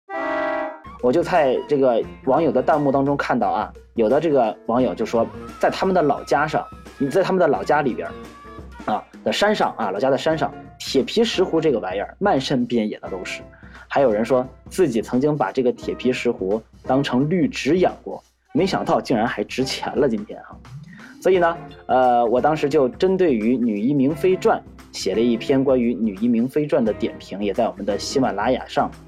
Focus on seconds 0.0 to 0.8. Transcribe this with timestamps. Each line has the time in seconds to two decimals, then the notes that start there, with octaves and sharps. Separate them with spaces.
0.09 G4
0.13 E4
0.17 C#4
0.21 D#4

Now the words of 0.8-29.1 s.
我就在这个网友的弹幕当中看到啊，有的这个网友就说，在他们的老家上，你在他们的老家里边，啊的山上啊，老家的山上，铁皮石斛这个玩意儿漫山遍野的都是。还有人说自己曾经把这个铁皮石斛当成绿植养过，没想到竟然还值钱了。今天哈，所以呢，呃，我当时就针对于《女医明妃传》写了一篇关于《女医明妃传》的点评，也在我们的喜马拉雅上